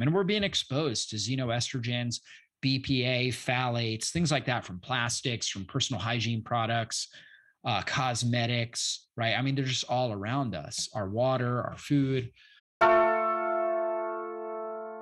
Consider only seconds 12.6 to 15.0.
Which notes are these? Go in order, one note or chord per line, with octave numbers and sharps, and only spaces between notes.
A3 F4 A4